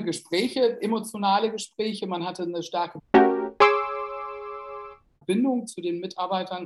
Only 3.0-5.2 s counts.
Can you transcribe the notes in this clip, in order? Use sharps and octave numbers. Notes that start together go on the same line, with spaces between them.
A3 C#4 F#4 G4 A#4
G#4 C#5 C6 D6 E6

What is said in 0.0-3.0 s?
Gespräche, emotionale Gespräche. Man hatte eine starke